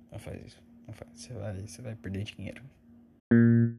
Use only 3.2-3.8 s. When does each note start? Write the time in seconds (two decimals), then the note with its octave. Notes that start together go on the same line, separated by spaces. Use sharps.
3.31 A#2